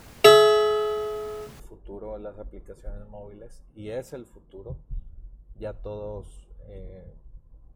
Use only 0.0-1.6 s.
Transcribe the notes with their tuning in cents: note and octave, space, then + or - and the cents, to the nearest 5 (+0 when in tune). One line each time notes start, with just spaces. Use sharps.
G#4 +35 E5 +0